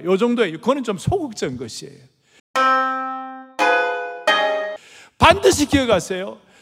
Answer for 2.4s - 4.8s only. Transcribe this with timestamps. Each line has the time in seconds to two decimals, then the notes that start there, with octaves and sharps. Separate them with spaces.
2.56 C4
3.59 F3 G#4 B4
4.27 G3 C#4 G#4 D#5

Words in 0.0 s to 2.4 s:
요 정도예요 그거는 좀 소극적인 것이에요.